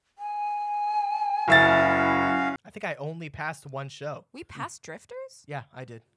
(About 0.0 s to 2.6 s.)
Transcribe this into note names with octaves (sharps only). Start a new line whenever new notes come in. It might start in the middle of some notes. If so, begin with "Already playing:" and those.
G#5
F#1 C#4 E4 F#4 E5 F5 A6